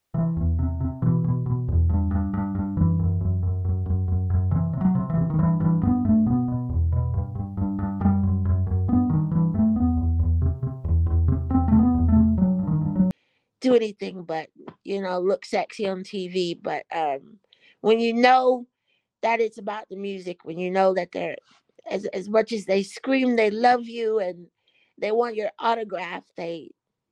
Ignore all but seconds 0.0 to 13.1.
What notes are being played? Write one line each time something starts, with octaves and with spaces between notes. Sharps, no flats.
C3 E3
E2
C3
C3
B2 E3
B2
B2
E2
G2
G2
G2
G2
F#2 E3
F#2
F#2
F#2
F#2
F#2
F#2
F#2
C3 E3
C3
F#3
C3
E3
C3
D#3
G2 E3
G2 E3
G2 B3
G2 A3
B2 B3
B2
E2
B2
G2
G2
G2
G2
F#2 G3
F#2
F#2
F#2
G2 B3
G2 D#3
G2 E3
G2 A3
E2 B3
E2
E2
C3
C3
E2
E2
C3
E2 C4
C3 A3
B3
E2
A3
C3
G2 F#3
G2
D#3
G2
F#3